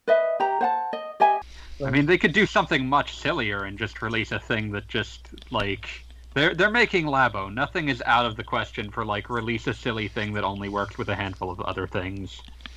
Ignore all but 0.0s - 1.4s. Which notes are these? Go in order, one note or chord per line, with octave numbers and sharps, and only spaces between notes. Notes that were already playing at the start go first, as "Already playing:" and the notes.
B4 D#5 E5
G4 A#5
C5 F#5 A5
D#5
G4 D#5 E5 G#5